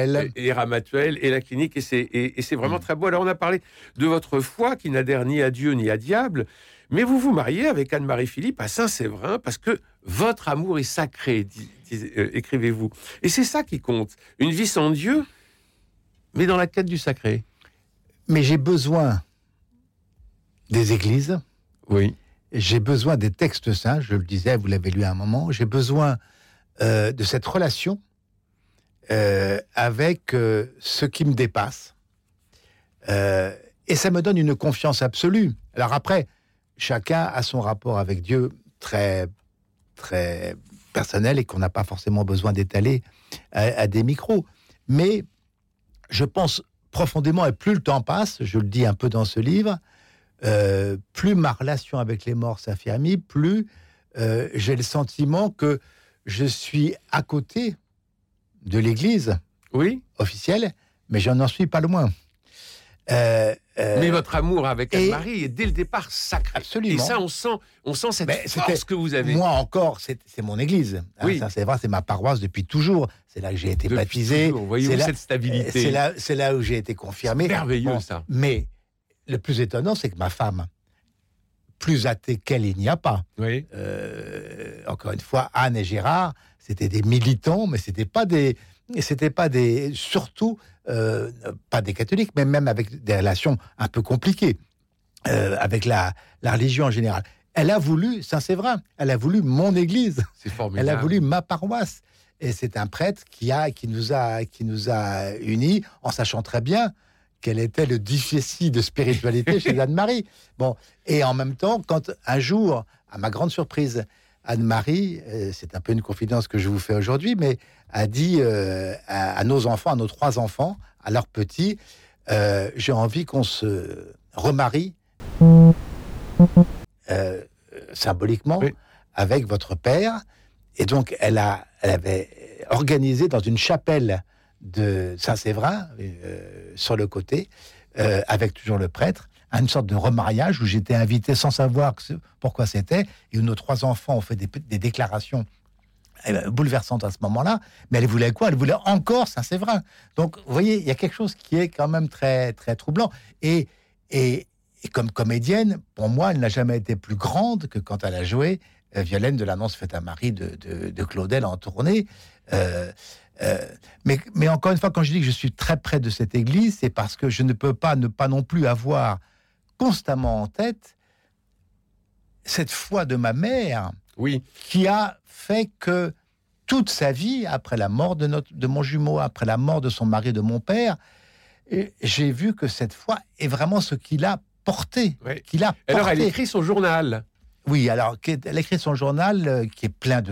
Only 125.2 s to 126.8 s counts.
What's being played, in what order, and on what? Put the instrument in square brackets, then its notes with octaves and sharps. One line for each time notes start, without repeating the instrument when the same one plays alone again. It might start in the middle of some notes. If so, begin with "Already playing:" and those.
[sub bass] E3
F3
F3